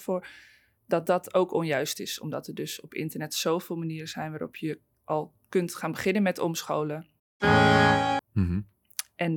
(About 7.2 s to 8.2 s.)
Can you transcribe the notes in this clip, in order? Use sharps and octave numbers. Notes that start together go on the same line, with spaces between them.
E2 A2 G#3 C#4 G5 G#5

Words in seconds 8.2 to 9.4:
Mhm. En